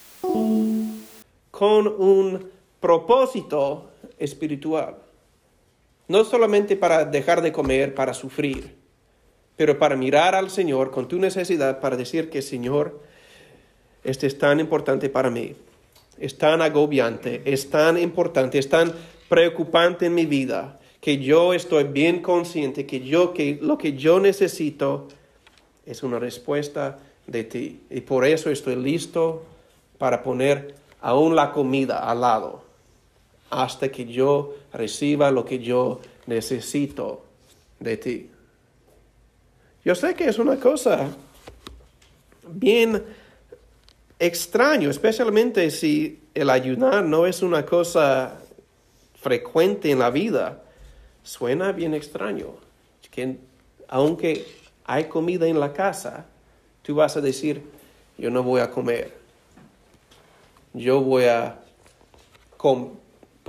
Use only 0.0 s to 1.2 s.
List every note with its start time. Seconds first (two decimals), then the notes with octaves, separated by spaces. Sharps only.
0.24 F#4
0.29 E4
0.35 A3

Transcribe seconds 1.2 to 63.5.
con un propósito espiritual. No solamente para dejar de comer, para sufrir, pero para mirar al Señor con tu necesidad, para decir que Señor, este es tan importante para mí, es tan agobiante, es tan importante, es tan preocupante en mi vida, que yo estoy bien consciente que yo que lo que yo necesito es una respuesta de ti. Y por eso estoy listo para poner aún la comida al lado hasta que yo reciba lo que yo necesito de ti. Yo sé que es una cosa bien extraño, especialmente si el ayunar no es una cosa frecuente en la vida. Suena bien extraño. Que aunque hay comida en la casa, tú vas a decir, yo no voy a comer. Yo voy a